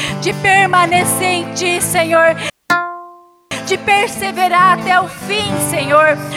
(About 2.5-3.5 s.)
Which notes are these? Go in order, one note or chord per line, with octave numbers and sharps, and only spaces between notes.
F4